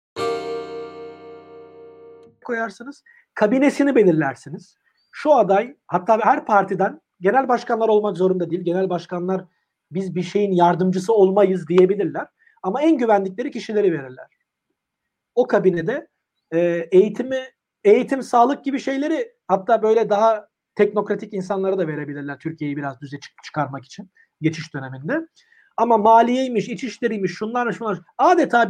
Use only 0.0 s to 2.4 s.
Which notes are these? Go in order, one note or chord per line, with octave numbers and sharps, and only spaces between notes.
F#2 D#3 G4 F5 D6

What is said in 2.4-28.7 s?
koyarsınız. Kabinesini belirlersiniz. Şu aday hatta her partiden genel başkanlar olmak zorunda değil. Genel başkanlar biz bir şeyin yardımcısı olmayız diyebilirler. Ama en güvendikleri kişileri verirler. O kabinede e, eğitimi, eğitim, sağlık gibi şeyleri hatta böyle daha teknokratik insanlara da verebilirler Türkiye'yi biraz düze çıkarmak için geçiş döneminde. Ama maliyeymiş, iç işleriymiş, şunlar şunlar adeta